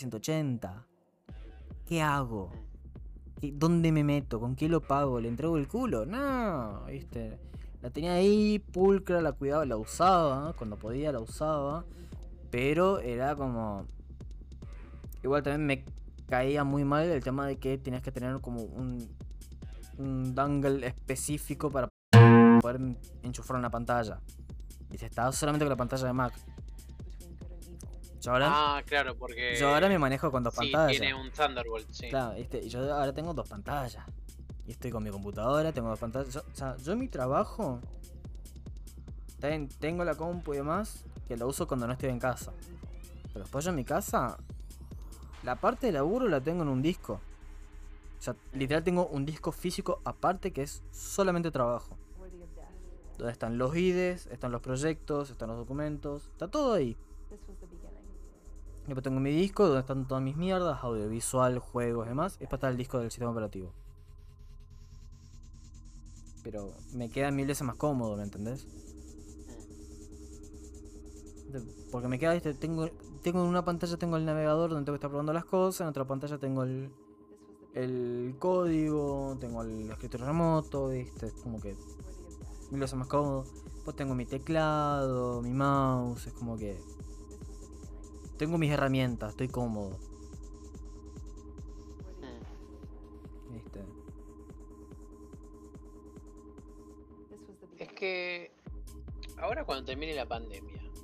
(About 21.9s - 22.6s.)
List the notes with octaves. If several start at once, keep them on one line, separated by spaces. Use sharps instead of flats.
A#2